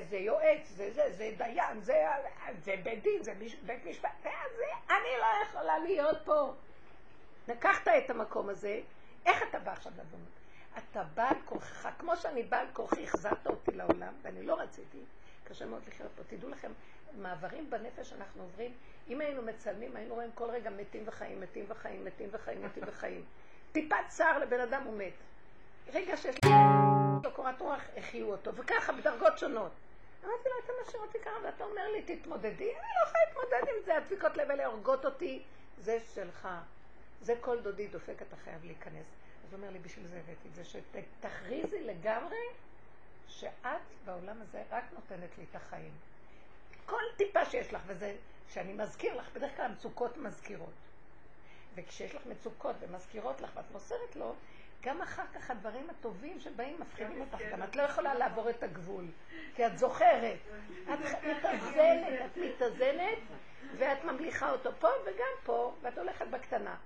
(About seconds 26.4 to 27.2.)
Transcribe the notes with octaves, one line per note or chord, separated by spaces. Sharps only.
C#3 G3 G#4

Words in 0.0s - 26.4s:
זה יועץ, זה זה, זה דיין, זה, זה בית דין, זה בית משפט, זה, אני לא יכולה להיות פה. לקחת את המקום הזה, איך אתה בא עכשיו לדון? אתה בא על כוחך, כמו שאני בא על כוחי, החזרת אותי לעולם, ואני לא רציתי, קשה מאוד לחיות פה. תדעו לכם, מעברים בנפש אנחנו עוברים, אם היינו מצלמים, היינו רואים כל רגע מתים וחיים, מתים וחיים, מתים וחיים, מתים וחיים. טיפת צער לבן אדם הוא מת. רגע שיש